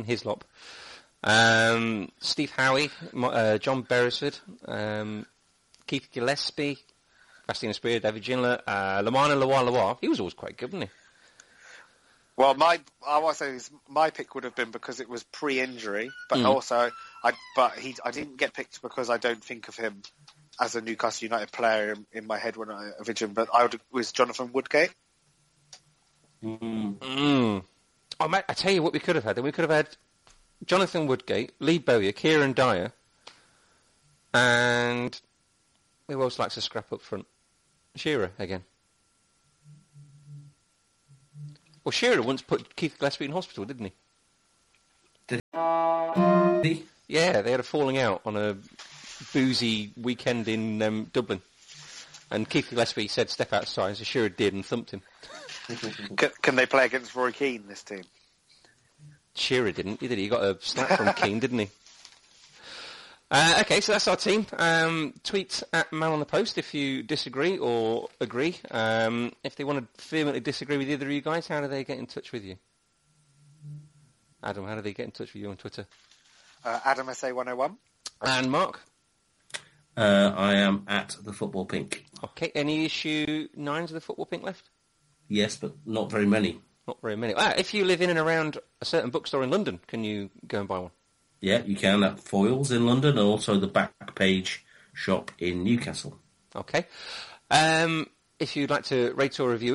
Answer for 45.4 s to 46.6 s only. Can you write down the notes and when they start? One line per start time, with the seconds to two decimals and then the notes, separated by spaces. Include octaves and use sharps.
45.53 E3
46.15 F3 F#3 F4 D#5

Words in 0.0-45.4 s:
and Hislop. Um, Steve Howie, uh, John Beresford, um, Keith Gillespie, Bastien Spear, David Ginola, uh, Lamana Lawar. He was always quite good, wasn't he? Well, my I want to say is my pick would have been because it was pre-injury, but Mm. also I but he I didn't get picked because I don't think of him as a Newcastle United player in, in my head when I envisioned. But I would, was Jonathan Woodgate. Mm. Oh, mate, I tell you what we could have had. Then we could have had Jonathan Woodgate, Lee Bowyer, Kieran Dyer, and who else likes to scrap up front? Shearer again. Well, Shearer once put Keith Gillespie in hospital, didn't he? Did